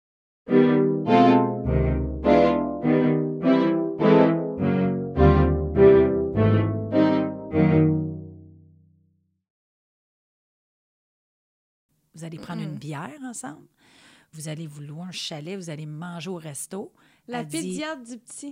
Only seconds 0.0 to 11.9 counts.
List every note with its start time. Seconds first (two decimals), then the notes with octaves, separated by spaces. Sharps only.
0.49 D#3 G3 B3
1.07 B2 G#3 C4 F4 A4
1.66 C#2 C3 D#3
2.25 E3 G#3 B3 D4 F4
2.83 D#3 G3 B3
3.42 E3 G3 C4 E4
4.00 E3 G#3 C4 E4 A4
4.58 F#2 C#3 F#3 A#3
5.17 D#2 D3 G3 C4 F4
5.76 E2 C3 E3 G3
6.34 G#1 G#2 E3 A3
6.93 D#3 G3 C4 D#4
7.52 F#2 D#3 F#3 A#3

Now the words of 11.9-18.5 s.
Vous allez prendre une bière ensemble. Vous allez vous louer un chalet, vous allez manger au resto. La Elle dit- du petit.